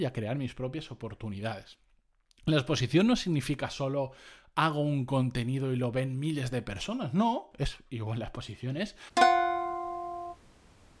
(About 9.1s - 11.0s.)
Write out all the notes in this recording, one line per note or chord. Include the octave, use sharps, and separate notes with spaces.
F4 F#5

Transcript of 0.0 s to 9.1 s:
a crear mis propias oportunidades. La exposición no significa solo hago un contenido y lo ven miles de personas. No, es igual las posiciones.